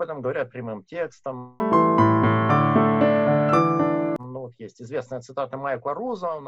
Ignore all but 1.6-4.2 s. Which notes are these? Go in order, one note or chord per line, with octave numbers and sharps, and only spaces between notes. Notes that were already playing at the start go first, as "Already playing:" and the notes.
Already playing: G3 A3 B5
E3 C6
A2 B5
A2
D3 D6
A3
D4
D3
E6
E3 D6
D4